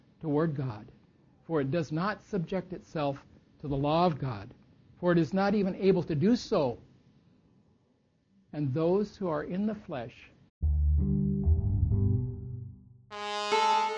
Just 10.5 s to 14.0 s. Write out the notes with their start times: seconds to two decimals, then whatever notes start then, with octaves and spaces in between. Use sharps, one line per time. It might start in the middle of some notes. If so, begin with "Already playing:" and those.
10.62 D2
10.98 D3 E3 G3
11.42 A#1 D#2
11.55 D1 G1 D2
11.90 G2 B2 G3
13.12 G#3
13.52 A4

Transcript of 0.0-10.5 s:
toward God, for it does not subject itself to the law of God, for it is not even able to do so. And those who are in the flesh